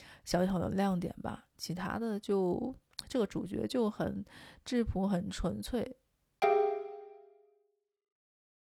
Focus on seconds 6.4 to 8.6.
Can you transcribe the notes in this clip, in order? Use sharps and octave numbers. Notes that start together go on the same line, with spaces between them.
G4 G#4 E5 F5 G5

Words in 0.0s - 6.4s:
小小的亮点吧。其他的就这个主角就很质朴、很纯粹，